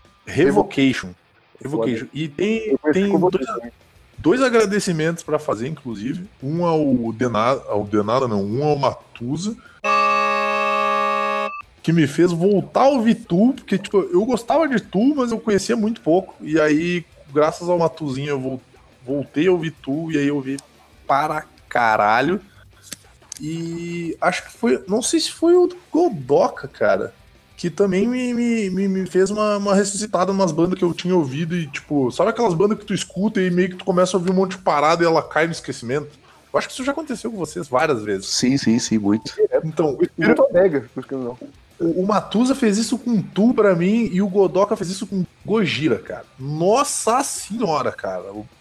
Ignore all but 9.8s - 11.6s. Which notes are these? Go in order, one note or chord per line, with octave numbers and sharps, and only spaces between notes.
G#3 C#5 D#5 D6 E7